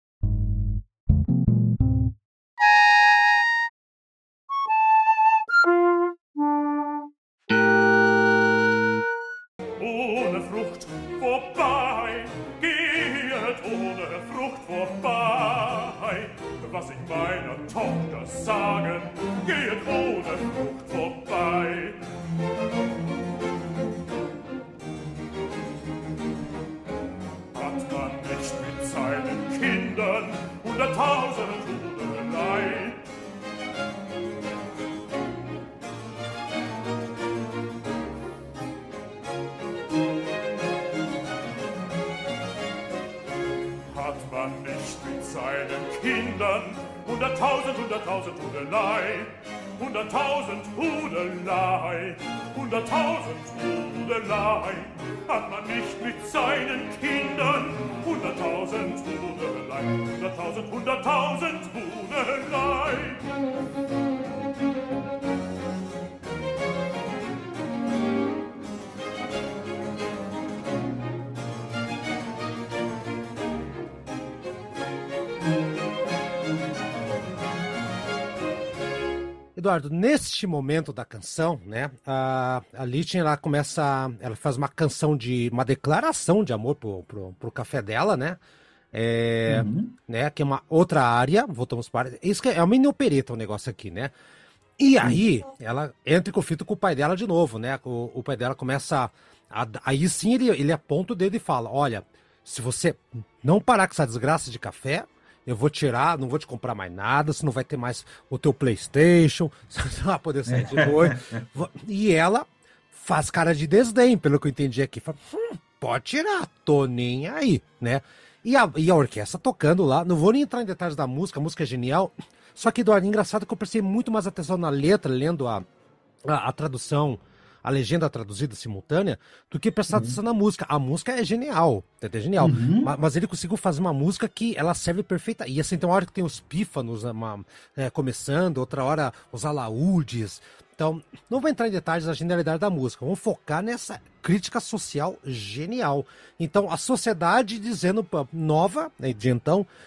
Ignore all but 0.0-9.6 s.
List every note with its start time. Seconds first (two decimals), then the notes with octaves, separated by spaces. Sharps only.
0.23 F#1 G#2
1.09 A1 E2 C#3 G#3
1.28 C3 F3 A#3 C4
1.47 A#2 E3 F#3 G#3
1.80 C#2 G#2 B2 C4
2.60 G#5 A#5
4.50 C#6
4.67 A5
5.49 F6
5.65 F4
6.35 D4
7.50 A2 G4 A#4 F#6